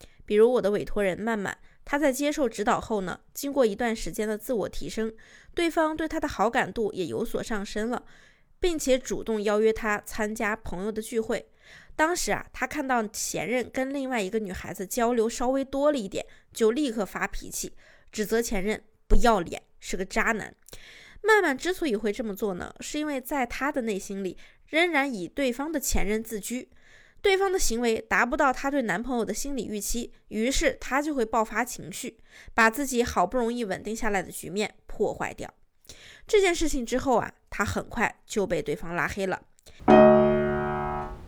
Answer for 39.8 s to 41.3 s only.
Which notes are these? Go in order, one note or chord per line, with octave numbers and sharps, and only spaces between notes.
D2 D#5